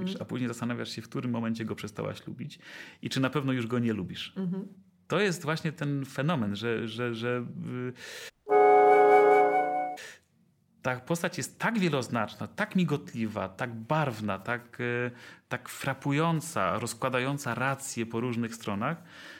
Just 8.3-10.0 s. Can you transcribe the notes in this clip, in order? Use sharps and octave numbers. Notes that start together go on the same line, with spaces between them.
F2 D3 G#4 F#5